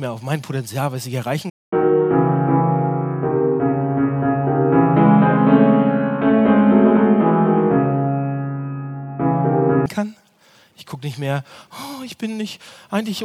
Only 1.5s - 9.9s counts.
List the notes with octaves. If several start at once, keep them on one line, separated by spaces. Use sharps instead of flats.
D#3 F#3
C#3 E3
C#3 E3
C3 D#3
C#3
C#3
C#3
C3 D#3
C#3 E3
E3 G#3
G#3 C4
A3 C#4
A3 C#4
G#3 C4
F#3 A3
G#3
F#3 A3
E3 G#3
D#3 F#3
C#3
C#3 E3
C3 D#3
C#3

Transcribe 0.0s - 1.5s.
mehr auf mein Potenzial, was ich erreichen